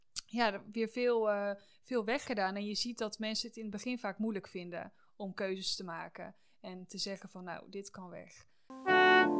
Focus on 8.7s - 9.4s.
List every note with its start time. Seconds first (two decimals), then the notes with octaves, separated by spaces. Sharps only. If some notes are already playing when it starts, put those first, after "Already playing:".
Already playing: C4
8.87 D3 F3 A3 F#4
9.20 F#3 B3 D4 F4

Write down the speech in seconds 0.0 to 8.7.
ja, er- weer veel, eh, veel weggedaan. En je ziet dat mensen het in het begin vaak moeilijk vinden om keuzes te maken en te zeggen van nou, dit kan weg.